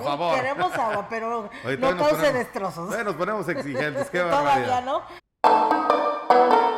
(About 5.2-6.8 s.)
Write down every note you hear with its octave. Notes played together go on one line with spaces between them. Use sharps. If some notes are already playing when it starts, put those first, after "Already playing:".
A3 D#4 A5
D#4
D5
B3 E4 F#5
A4 A#4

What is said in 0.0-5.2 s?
favor. Queremos agua, pero no cause destrozos. Bueno, nos ponemos exigentes, qué Todavía no,